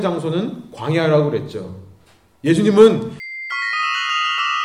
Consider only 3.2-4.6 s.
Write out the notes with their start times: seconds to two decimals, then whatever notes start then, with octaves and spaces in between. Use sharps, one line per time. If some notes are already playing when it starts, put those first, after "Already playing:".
Already playing: C7
3.50 C#6 F6 B6
3.62 A#6
3.73 D#6 D#7
3.83 E6 E7
3.94 F#6 F#7
4.09 F6 F7
4.24 F6 F7
4.38 D6 E6 F6 E7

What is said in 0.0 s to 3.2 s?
장소는 광야라고 그랬죠. 예수님은